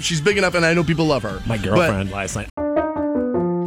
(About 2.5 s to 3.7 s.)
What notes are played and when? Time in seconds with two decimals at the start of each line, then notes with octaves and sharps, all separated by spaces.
2.57 D4
2.76 D#4
2.96 D4
3.15 B3
3.34 F3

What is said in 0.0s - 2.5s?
She's big enough, and I know people love her. My But- girlfriend last night.